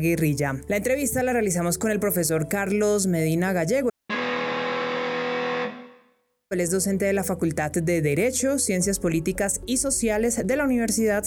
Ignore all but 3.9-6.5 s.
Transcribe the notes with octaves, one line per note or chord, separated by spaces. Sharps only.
G#3 B3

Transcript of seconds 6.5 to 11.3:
Él es docente de la Facultad de Derecho, Ciencias Políticas y Sociales de la Universidad